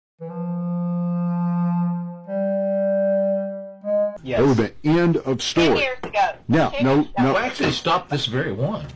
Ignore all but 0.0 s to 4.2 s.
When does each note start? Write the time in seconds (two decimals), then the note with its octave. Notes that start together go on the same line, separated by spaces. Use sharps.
0.21 E3
0.29 F3
2.27 G3
3.84 G#3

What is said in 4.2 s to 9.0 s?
Yes. That would have been end of story. Ten years ago. Now, Ten no, years ago. no. Well, actually, stopped this very one.